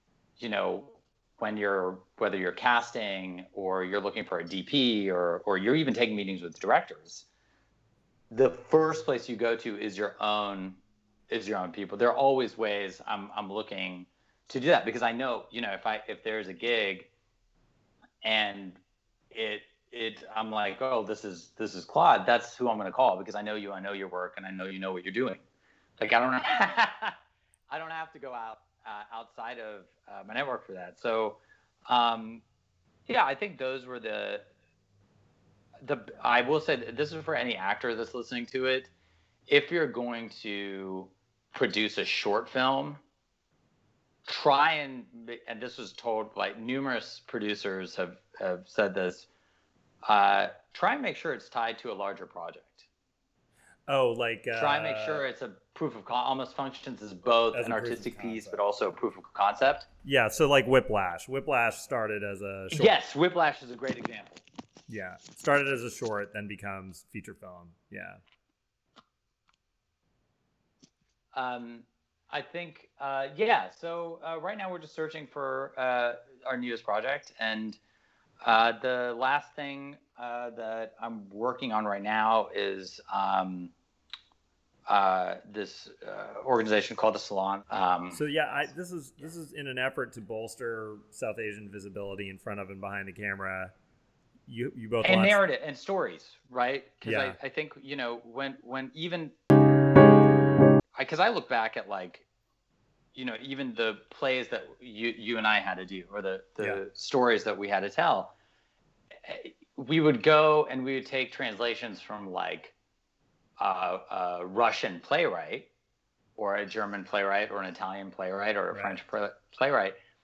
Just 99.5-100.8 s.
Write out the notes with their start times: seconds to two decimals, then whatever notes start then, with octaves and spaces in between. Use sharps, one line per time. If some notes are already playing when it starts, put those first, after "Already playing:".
Already playing: C#3 G#3 D#4 G4 C#5
99.96 C#3 G#3 D#4 G4 C#5
100.58 C#3 G#3 D#4 G4 C#5